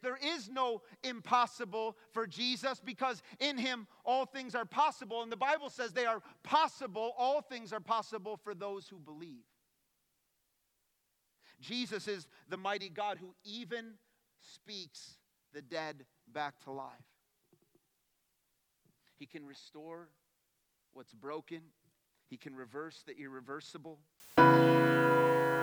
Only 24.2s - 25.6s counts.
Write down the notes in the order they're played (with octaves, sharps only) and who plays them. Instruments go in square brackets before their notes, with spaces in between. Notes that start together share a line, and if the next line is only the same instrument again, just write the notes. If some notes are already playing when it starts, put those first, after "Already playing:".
[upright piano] C#3 E3 B3 B4 B5